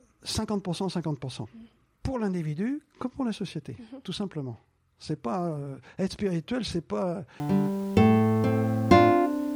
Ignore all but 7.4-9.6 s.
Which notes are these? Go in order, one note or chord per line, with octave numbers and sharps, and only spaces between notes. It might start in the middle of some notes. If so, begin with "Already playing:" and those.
Already playing: D3
G3
A2 A4
C4
D4 F4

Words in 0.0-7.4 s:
50%, 50%. Pour l'individu comme pour la société, tout simplement. C'est pas euh, être spirituel, c'est pas